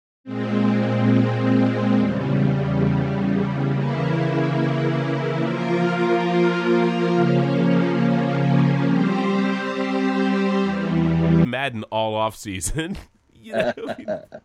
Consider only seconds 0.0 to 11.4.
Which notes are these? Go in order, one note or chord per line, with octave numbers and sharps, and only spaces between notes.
A#2 G#3 C4
E2 C#3 G3
C#3 E3 A#3 E4
F3 A#3 F4 A#4
C#3 F3 A#3 C#4
G3 C4 G4 C5
E2 E3 G3